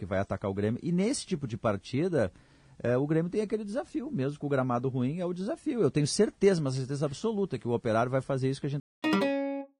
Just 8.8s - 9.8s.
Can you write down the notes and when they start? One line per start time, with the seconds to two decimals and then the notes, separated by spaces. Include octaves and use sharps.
9.04 D#4
9.13 G3
9.21 C#4